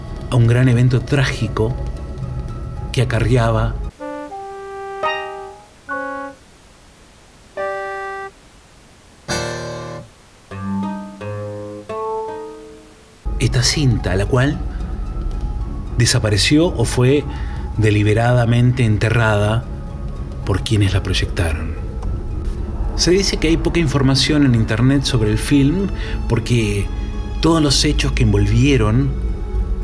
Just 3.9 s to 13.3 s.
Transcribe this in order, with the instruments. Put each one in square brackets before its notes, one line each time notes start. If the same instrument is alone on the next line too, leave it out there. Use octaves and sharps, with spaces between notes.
[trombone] D4 [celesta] C5
[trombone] G4 [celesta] G5
[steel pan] D#5 A#5 [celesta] G#5
[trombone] C#4 [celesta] C5 C#6 F#6
[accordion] G4 [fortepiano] D5
[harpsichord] D#2 A#2 C5 D5 F#5 A5
[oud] G2
D#4
G#2
A3
D#4